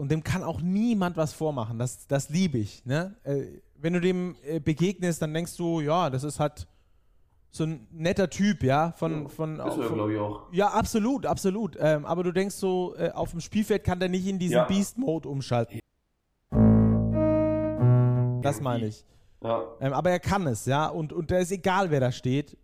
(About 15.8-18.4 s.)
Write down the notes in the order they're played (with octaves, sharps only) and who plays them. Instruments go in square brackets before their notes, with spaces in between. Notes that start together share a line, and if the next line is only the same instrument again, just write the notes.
[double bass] A1
D#4
B2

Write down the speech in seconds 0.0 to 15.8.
Und dem kann auch niemand was vormachen. Das, das liebe ich. Ne? Äh, wenn du dem äh, begegnest, dann denkst du, ja, das ist halt so ein netter Typ, ja, von, von, Ist er, glaube ich, auch. ja, absolut, absolut. Ähm, aber du denkst so, äh, auf dem Spielfeld kann der nicht in diesen Ja. Beast-Mode umschalten.